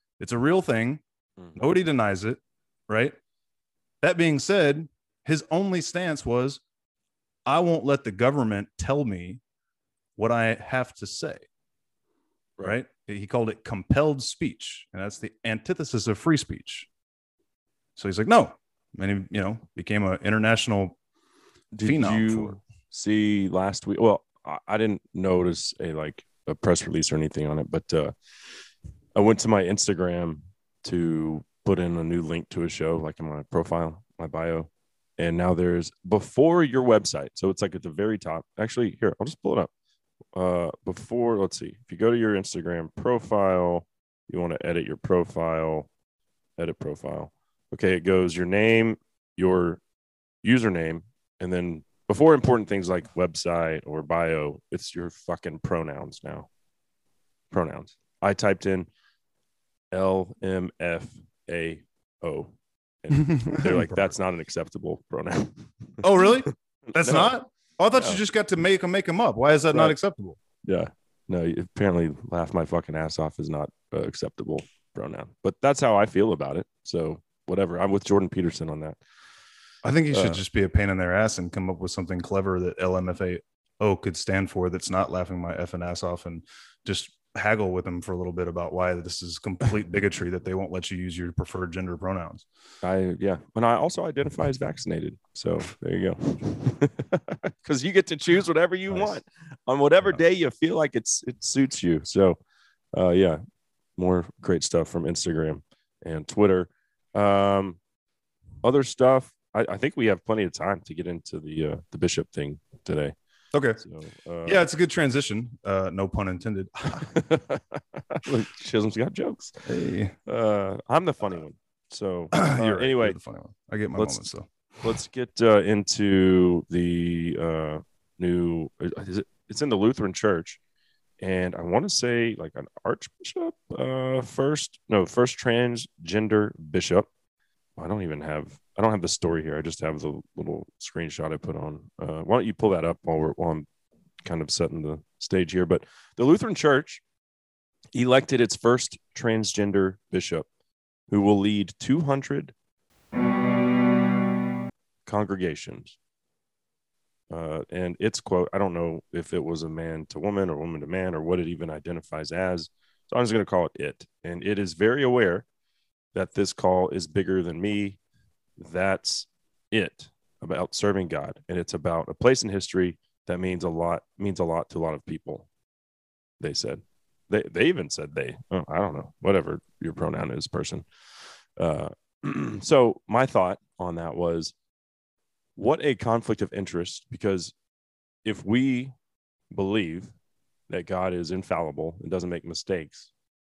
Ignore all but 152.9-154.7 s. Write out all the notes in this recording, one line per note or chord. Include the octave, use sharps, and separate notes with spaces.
B2 G3